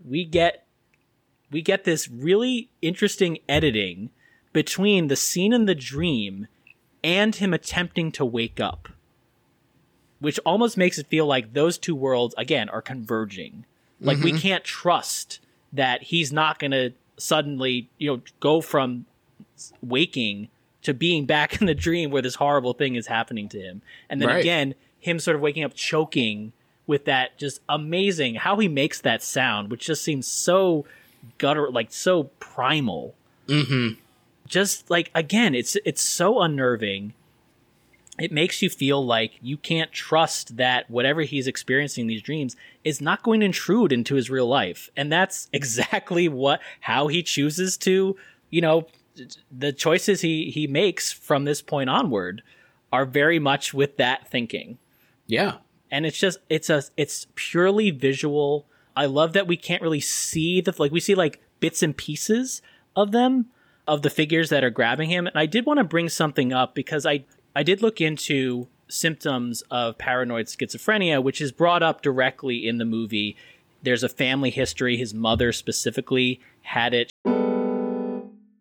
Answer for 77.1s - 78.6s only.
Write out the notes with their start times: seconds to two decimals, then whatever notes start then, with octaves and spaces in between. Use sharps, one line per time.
77.25 G3 G#3 B3 A4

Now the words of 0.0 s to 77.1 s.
We get we get this really interesting editing between the scene in the dream and him attempting to wake up. Which almost makes it feel like those two worlds again are converging. Like we mm-hmm. can't trust that he's not going to suddenly, you know, go from waking to being back in the dream where this horrible thing is happening to him. And then Right. again, him sort of waking up choking with that just amazing how he makes that sound, which just seems so gutter like so primal. Mm-hmm. Just like again, it's it's so unnerving. it makes you feel like you can't trust that whatever he's experiencing in these dreams is not going to intrude into his real life. And that's exactly what how he chooses to, you know, the choices he he makes from this point onward are very much with that thinking. Yeah. And it's just it's a it's purely visual. I love that we can't really see the like we see like bits and pieces of them of the figures that are grabbing him. And I did want to bring something up because I I did look into symptoms of paranoid schizophrenia, which is brought up directly in the movie. There's a family history. His mother specifically had it.